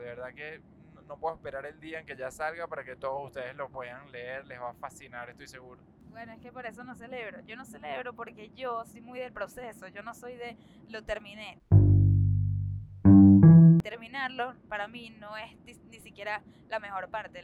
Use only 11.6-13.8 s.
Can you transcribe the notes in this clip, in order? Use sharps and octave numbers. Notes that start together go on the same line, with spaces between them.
G1
G2
E3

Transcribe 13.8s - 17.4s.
Terminarlo para mí no es ni siquiera la mejor parte.